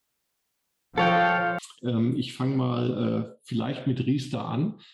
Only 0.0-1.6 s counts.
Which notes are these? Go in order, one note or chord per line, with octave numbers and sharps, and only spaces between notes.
F3 A4 C#5 F5 G5